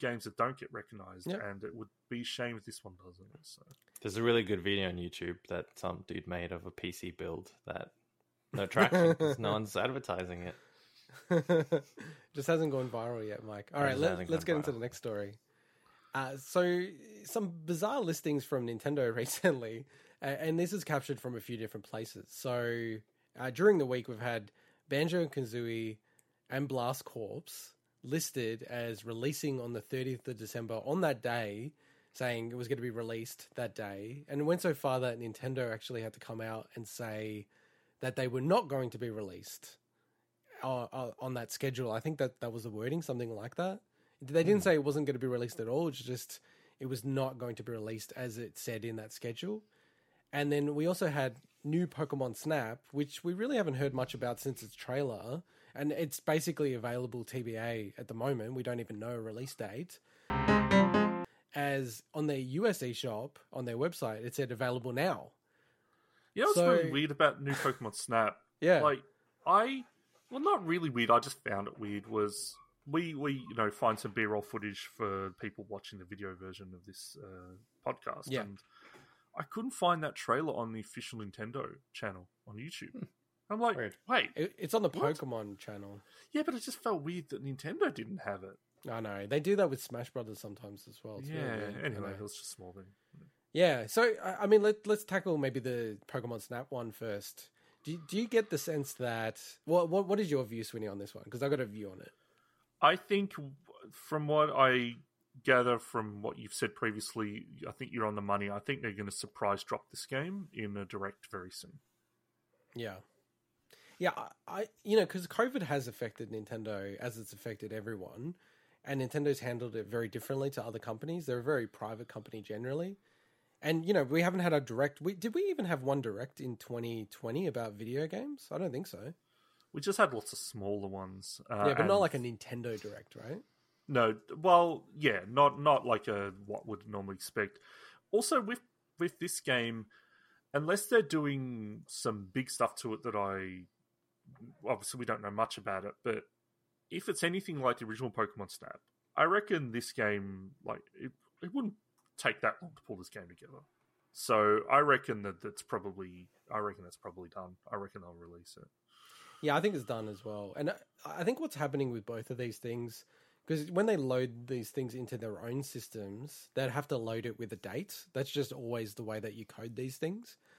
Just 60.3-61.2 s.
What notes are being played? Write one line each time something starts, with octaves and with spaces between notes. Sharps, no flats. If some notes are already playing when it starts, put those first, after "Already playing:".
Already playing: C#2 C3
G#3 C4
G3
F3
G#3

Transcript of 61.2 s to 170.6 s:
As on their US eShop, on their website, it said available now. You know what's So- really weird about new Pokemon Snap? Yeah. Like I well not really weird, I just found it weird was we we you know find some B roll footage for people watching the video version of this uh, podcast Yeah. and I couldn't find that trailer on the official Nintendo channel on YouTube. Hmm. I'm like, Weird. wait, it's on the What? Pokemon channel. yeah, but it just felt weird that Nintendo didn't have it. I know they do that with Smash Brothers sometimes as well. It's really yeah. weird, I Anyway, know. it was just a small thing. Yeah, so I I mean, let let's tackle maybe the Pokemon Snap one first. Do you, do you get the sense that what what what is your view, Swinny, on this one? Because I got a view on it. I think from what I gather from what you've said previously, I think you're on the money. I think they're going to surprise drop this game in a direct very soon. Yeah, yeah. I, you know because COVID has affected Nintendo as it's affected everyone, and Nintendo's handled it very differently to other companies. They're a very private company generally. And you know we haven't had a direct. We, did we even have one direct in 2020 about video games? I don't think so. We just had lots of smaller ones. Uh, Yeah, but and- not like a Nintendo direct, right? No, well, yeah, not not like a what would normally expect. Also, with with this game, unless they're doing some big stuff to it that I obviously we don't know much about it, but if it's anything like the original Pokemon Snap, I reckon this game like it, it wouldn't take that long to pull this game together. So I reckon that that's probably I reckon that's probably done. I reckon they'll release it. Yeah, I think it's done as well. And I- I think what's happening with both of these things, because when they load these things into their own systems, they'd have to load it with a date. That's just always the way that you code these things.